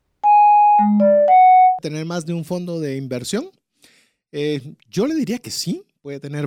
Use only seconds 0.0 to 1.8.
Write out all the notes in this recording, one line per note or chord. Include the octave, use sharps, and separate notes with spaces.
G#5
G#3
D5
F#5